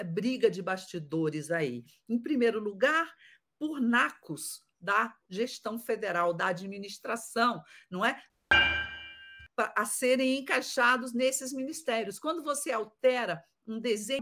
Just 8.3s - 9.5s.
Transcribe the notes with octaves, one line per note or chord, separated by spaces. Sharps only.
G6 D7 F7 F#7